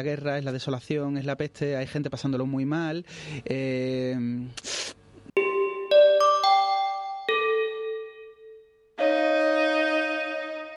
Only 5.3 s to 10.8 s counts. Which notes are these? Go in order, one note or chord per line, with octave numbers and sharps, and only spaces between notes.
G4
D5
D6
G5
A4
D#4 C#5 F5